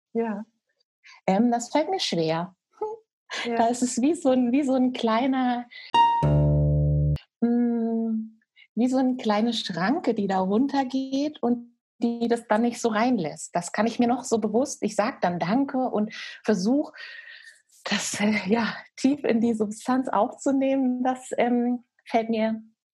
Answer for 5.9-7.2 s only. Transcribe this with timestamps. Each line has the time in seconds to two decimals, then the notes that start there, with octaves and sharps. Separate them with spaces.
5.94 A#5
6.23 D2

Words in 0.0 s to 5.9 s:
Ja. Ähm, das fällt mir schwer. Ja. Da ist es wie so ein, wie so ein kleiner,